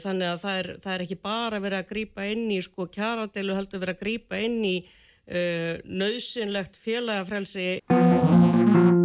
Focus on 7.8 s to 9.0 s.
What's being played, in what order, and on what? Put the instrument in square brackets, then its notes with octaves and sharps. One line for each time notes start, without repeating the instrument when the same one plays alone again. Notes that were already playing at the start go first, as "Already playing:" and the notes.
[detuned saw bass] F3 [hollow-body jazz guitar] B3
[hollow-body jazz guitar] F2
[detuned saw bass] D#3
[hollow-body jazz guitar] A#2 [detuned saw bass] F3
[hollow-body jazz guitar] A#2
[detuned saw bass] G#3
[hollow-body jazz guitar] F3 [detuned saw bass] F#3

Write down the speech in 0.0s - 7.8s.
þannig að það er, það er ekki bara verið að grýpa inn í sko kjaradeilu heldur verið að grýpa inn í uh, eh, nöðsynlegt félagafrelsi